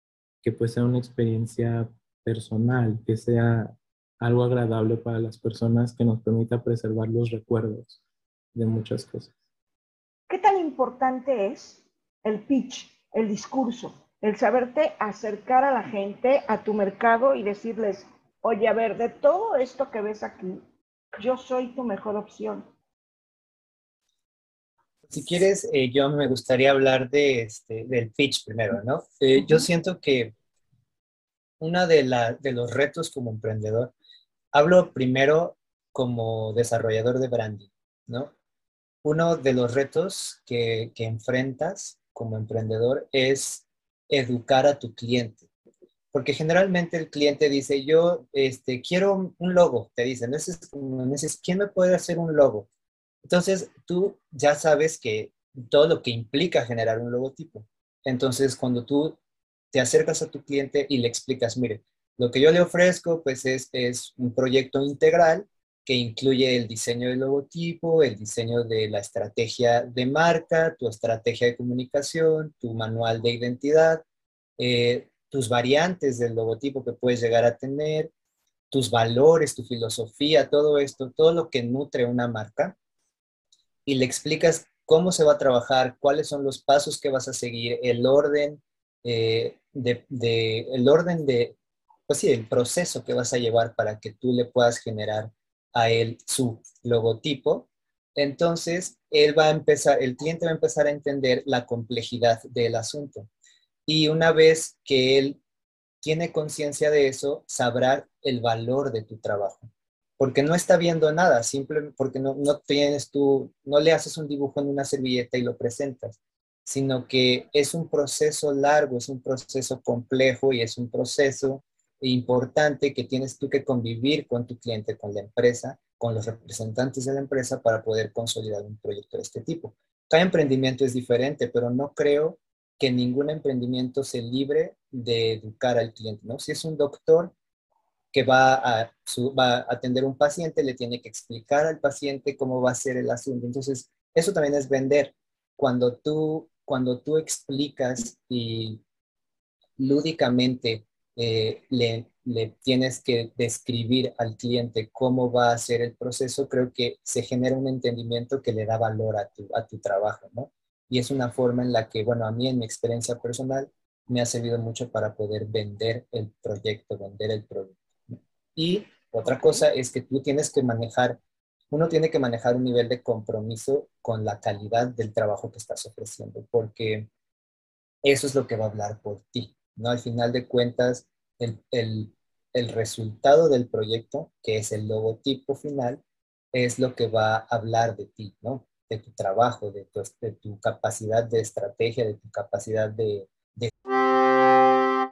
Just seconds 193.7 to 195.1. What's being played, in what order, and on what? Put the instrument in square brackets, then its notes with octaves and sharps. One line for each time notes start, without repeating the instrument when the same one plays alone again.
[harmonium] C4 G4